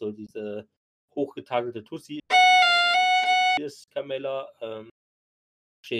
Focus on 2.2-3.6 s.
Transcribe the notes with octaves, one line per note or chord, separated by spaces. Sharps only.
F#5
F5
F#5
F#5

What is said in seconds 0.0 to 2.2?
so diese hochgetagelte Tussi